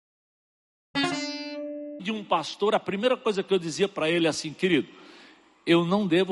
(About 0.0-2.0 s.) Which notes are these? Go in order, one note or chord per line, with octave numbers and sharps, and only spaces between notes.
C#4
F4
D4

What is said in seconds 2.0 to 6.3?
de um pastor, a primeira coisa que eu dizia para ele é assim, querido, eu não devo